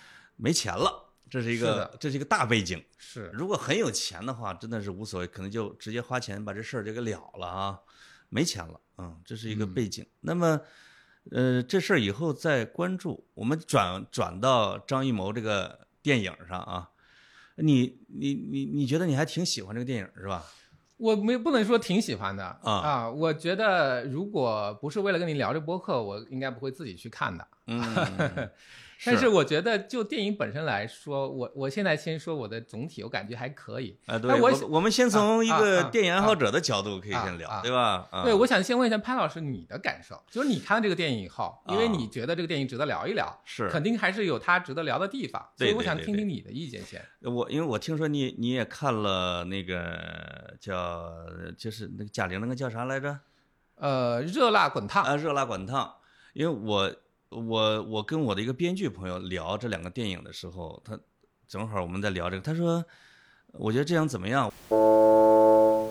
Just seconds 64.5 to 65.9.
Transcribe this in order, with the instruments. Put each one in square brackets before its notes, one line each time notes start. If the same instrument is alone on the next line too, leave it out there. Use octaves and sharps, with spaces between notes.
[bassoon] A2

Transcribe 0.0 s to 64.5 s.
没钱了，这是一个是这是一个大背景。是，如果很有钱的话，真的是无所谓，可能就直接花钱把这事儿就给了了啊。没钱了，嗯，这是一个背景。那么，呃，这事儿以后再关注。我们转转到张艺谋这个电影上啊，你你你你觉得你还挺喜欢这个电影是吧？我没不能说挺喜欢的啊啊我觉得如果不是为了跟你聊这播客，我应该不会自己去看的。嗯，但是我觉得就电影本身来说，我我现在先说我的总体，我感觉还可以。啊，对，哎我我我们先从一个电影爱好者的角度可以先聊，啊啊对吧？啊对，我想先问一下潘老师你的感受，就是你看这个电影以后，因为啊你觉得这个电影值得聊一聊，是肯定还是有它值得聊的地方，所以我想听听你的意见先。我因为我听说你你也看了那个叫就是那个贾玲那个叫啥来着？呃，热辣滚烫，啊，热辣滚烫。因为我我我跟我的一个编剧朋友聊这两个电影的时候，他正好我们在聊这个，他说我觉得这样怎么样？